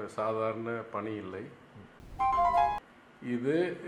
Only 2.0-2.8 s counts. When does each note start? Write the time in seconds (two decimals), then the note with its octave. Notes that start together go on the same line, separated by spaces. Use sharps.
2.19 G5 C6
2.32 C6
2.37 F5
2.45 B5
2.53 F5 G#5